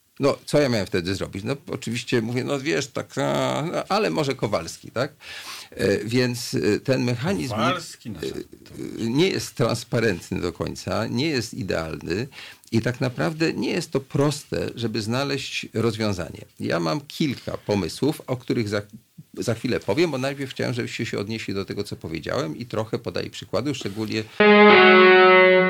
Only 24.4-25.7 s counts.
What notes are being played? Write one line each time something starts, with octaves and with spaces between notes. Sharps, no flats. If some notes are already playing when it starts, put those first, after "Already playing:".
Already playing: G#3
F#3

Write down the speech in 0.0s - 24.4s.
No, co ja miałem wtedy zrobić? No, oczywiście mówię, no wiesz, tak, no, ale może Kowalski, tak? E, więc e, ten mechanizm Kowalski, no, nie jest transparentny do końca, nie jest idealny i tak naprawdę nie jest to proste, żeby znaleźć rozwiązanie. Ja mam kilka pomysłów, o których za, za chwilę powiem, bo najpierw chciałem, żebyście się odnieśli do tego, co powiedziałem i trochę podaję przykłady, szczególnie